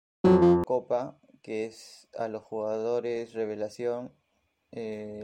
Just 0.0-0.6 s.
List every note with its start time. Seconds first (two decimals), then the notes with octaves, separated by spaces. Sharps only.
0.24 F2 F#3
0.42 F3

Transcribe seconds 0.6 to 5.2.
Copa, que es a los jugadores revelación, eh,